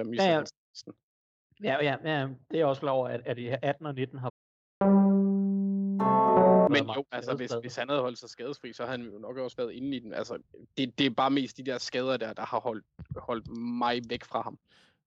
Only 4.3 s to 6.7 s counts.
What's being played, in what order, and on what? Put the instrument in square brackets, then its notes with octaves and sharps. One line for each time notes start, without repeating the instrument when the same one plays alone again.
[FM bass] G3
[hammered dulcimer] C3 A3 C5
B2 D#5
[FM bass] F#3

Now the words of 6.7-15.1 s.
været Men meget jo, altså hvis, hvis han havde holdt sig skadesfri, så havde han jo nok også været inde i den. Altså, det, det er bare mest de der skader der, der har holdt, holdt mig væk fra ham